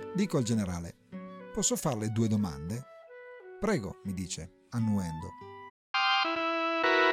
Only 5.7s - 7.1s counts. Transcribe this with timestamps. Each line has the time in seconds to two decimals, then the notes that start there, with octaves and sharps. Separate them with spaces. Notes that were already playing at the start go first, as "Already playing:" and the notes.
5.94 G5 C6 D6 D#6 F6
6.25 E4
6.36 E4
6.84 E4 F#4 A#4 B4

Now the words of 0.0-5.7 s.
dico al generale: Posso farle due domande? Prego, mi dice, annuendo.